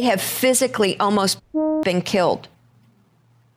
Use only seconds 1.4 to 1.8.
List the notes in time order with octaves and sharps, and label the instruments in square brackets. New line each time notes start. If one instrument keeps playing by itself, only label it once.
[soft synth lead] D#4